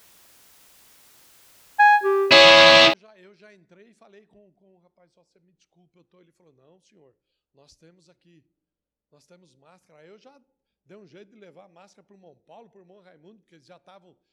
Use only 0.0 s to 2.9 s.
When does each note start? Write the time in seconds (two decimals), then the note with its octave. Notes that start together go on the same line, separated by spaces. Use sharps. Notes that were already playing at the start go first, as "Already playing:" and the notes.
1.79 G#5
2.04 G4
2.31 E4 G#4 C#5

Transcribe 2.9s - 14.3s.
já, eu já entrei e falei com, com o rapaz, só você me desculpa, eu estou. Ele falou, não, senhor, nós temos aqui, nós temos máscara. Eu já dei um jeito de levar máscara para o irmão Paulo, para o irmão Raimundo, porque eles já estavam